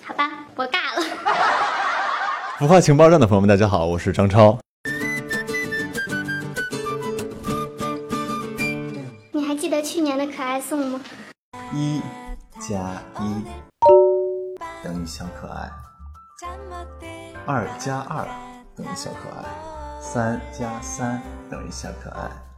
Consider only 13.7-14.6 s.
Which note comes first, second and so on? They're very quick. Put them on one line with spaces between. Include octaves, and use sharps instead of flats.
A#5 D5 F#4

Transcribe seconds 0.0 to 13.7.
好吧，我尬了。孵化情报站的朋友们，大家好，我是张超。你还记得去年的可爱颂吗？一加一